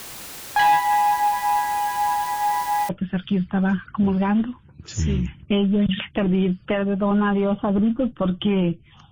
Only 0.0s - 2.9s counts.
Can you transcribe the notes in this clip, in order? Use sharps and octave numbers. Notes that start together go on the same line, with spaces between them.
G#5 B5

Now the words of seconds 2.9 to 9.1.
a pesar que yo estaba comulgando Sí. Ella perdí, perdona a Dios a gritos porque